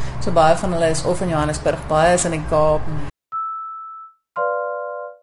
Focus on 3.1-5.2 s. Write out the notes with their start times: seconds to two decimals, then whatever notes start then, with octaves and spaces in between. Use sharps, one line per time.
3.32 E6
4.36 B4 D5 F5 C6 F6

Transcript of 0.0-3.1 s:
So baie van hulle is of in Johannesburg, baie is in die Kaap.